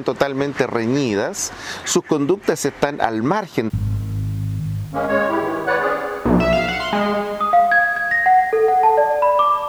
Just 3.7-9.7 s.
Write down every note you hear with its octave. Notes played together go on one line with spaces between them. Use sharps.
G#1
G#3 A#3 C#4
G#3 C#5
E4 G4
D#3 E3
B4 C#5 D5 F#5 F#6
C4 C#4 G#4 D5
B1
E5
F5
F#5
C6
G#3
D#6
F5
G#6
G#6
A#6
F#5
A4
F#5
A5
D5
B5
D6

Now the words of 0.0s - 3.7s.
totalmente reñidas, sus conductas están al margen